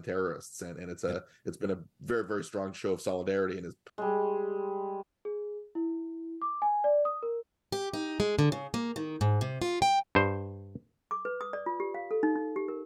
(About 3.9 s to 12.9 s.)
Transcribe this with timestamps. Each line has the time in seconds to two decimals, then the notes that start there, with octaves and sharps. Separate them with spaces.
3.98 G3 G#3
5.25 G#4
5.75 E4
6.42 D6
6.62 G#5
6.84 D5
7.05 D#6
7.23 A#4
7.72 G4
7.93 D#4
8.20 G#3
8.39 D3
8.52 C#3
8.74 A#3
8.96 D#3
9.21 G#2
9.41 C3
9.62 F4
9.82 G5
10.15 G2 C5
11.11 D6
11.25 B4
11.41 D#6
11.53 D5
11.66 F4
11.80 G4
11.94 F5
12.11 A4
12.23 D#4
12.36 D#4
12.56 G4
12.68 A#4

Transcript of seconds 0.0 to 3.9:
the terrorists. And, and it's a it's been a very very strong show of solidarity, and his